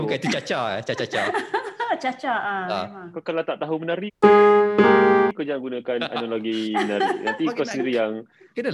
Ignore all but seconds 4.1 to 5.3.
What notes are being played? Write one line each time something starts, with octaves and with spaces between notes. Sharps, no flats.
G#3 G#4
G#3
A#3 G4